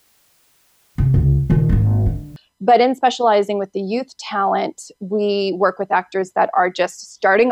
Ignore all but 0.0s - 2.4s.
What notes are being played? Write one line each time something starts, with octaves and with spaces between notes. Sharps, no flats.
C3
C#2
A#2 D#3
G#1 A#3
D3